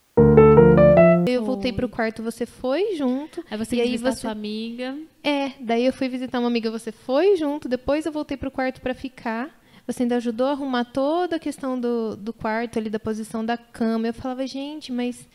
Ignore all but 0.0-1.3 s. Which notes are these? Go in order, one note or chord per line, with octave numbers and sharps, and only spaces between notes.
D2 A#4
A4
F3 A#4
D5
F3 E5